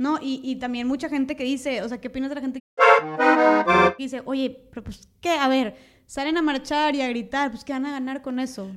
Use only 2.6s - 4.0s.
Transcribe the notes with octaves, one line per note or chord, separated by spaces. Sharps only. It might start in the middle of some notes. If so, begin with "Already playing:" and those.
A4 A#4 C5 C#5 F5
D#3
C4 D#4 B4 D#5
G#3 B3 D#4
E2 F#3 F4 C5 D6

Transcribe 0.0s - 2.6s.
No, y, y, también mucha gente que dice, o sea, ¿qué opinas de la gente